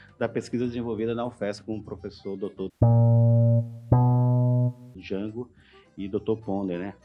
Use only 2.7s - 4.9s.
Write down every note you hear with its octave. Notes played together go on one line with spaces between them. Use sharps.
A#2
B2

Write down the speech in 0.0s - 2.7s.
da pesquisa desenvolvida na UFES com o professor Dr.